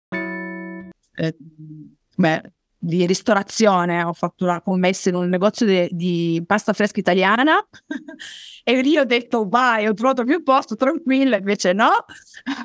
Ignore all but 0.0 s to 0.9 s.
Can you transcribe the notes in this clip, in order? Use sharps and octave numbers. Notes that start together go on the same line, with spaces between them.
F#3 E4 A6 C#7